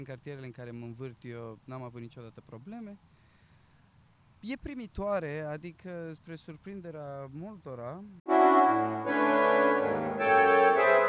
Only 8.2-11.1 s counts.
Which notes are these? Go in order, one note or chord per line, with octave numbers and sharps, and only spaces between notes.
C#4 D4 E4 F#4
A2
D3 A3 C#4 D4 B4 C#5
D#2 G#2 D#3
F#2 A4 C#5 G5 A5
G#4 B4 C5 E5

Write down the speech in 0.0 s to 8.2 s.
în cartierele în care mă învârt eu, n-am avut niciodată probleme e primitoare, adică spre surprinderea multora,